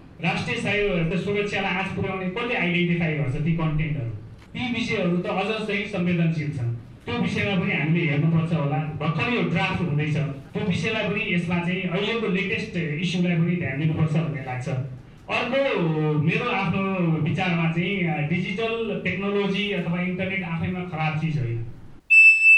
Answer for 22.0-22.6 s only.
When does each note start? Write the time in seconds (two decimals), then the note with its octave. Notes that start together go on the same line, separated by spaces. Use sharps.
22.11 E7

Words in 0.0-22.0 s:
राष्ट्रिय साइबर सुरक्षालाई आँच पुर्याउने कसले आइडेन्टिफाई गर्छ ती कन्टेन्टहरू ती विषयहरू त अझ चाहिँ संवेदनशील छन्। त्यो विषयमा पनि हामीले हेर्नुपर्छ होला। भर्खर यो ड्राफ्ट हुँदैछ। त्यो विषयलाई पनि यसमा चाहिँ अहिलेको लेटेस्ट इस्युलाई पनि ध्यान दिनुपर्छ भन्ने लाग्छ। अर्को मेरो आफ्नो विचारमा चाहिँ डिजिटल टेक्नोलोजी अथवा इन्टरनेट आफैमा खराब चिज होइन।